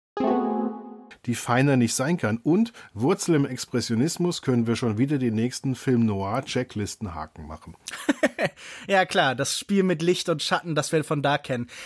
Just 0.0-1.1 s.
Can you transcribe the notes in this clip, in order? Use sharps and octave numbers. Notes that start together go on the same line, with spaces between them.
A3 B3 C4 F#4 G#4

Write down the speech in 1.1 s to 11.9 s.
die feiner nicht sein kann. Und Wurzel im Expressionismus können wir schon wieder die nächsten Film Noir Checklisten Haken machen. ja klar, das Spiel mit Licht und Schatten, das wir von da kennen.